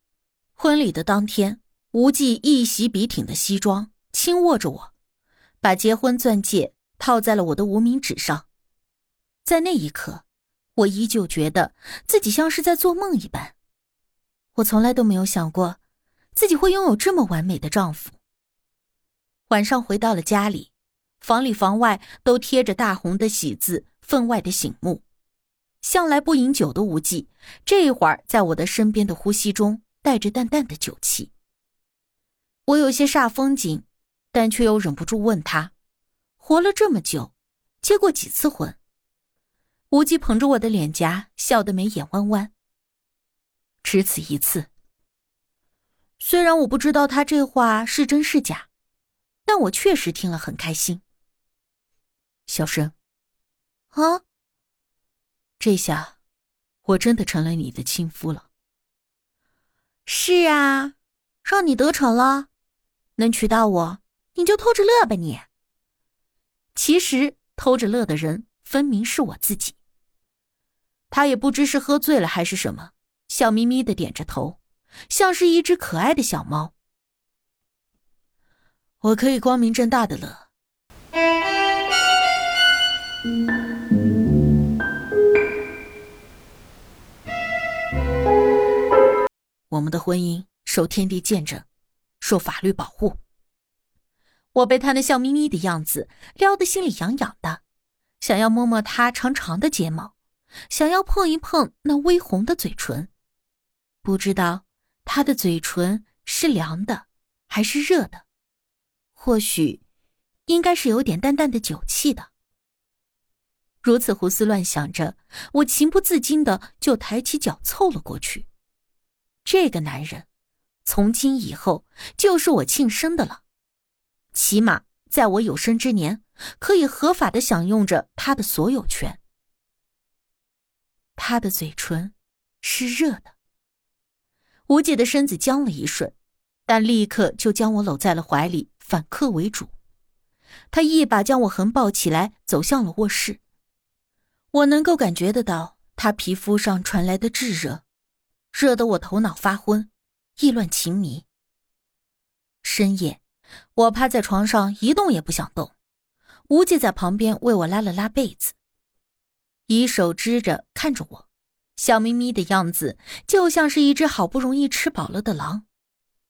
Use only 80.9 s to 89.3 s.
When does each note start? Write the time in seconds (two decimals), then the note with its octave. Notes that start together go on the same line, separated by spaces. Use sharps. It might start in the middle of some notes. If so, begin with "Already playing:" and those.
81.13 E4
81.43 G4
81.90 F#5 F6
82.23 F5
82.55 F#6
83.24 A#3
83.48 A6
83.91 G#2
84.10 A3
84.25 D2
84.80 G6
85.12 G#4
85.35 D7
87.26 E5 F5
87.92 C#2 C4 B4
88.26 G#4 G#5
88.91 G#4 A4 C5 B5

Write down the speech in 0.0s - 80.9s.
婚礼的当天，无忌一袭笔挺的西装，轻握着我，把结婚钻戒套在了我的无名指上。在那一刻，我依旧觉得自己像是在做梦一般。我从来都没有想过，自己会拥有这么完美的丈夫。晚上回到了家里，房里房外都贴着大红的喜字。分外的醒目，向来不饮酒的无忌，这一会儿在我的身边的呼吸中带着淡淡的酒气。我有些煞风景，但却又忍不住问他：活了这么久，结过几次婚？无忌捧着我的脸颊，笑得眉眼弯弯。只此一次。虽然我不知道他这话是真是假，但我确实听了很开心。小生。啊！这下，我真的成了你的亲夫了。是啊，让你得逞了，能娶到我，你就偷着乐吧你。其实偷着乐的人，分明是我自己。他也不知是喝醉了还是什么，笑眯眯的点着头，像是一只可爱的小猫。我可以光明正大的乐，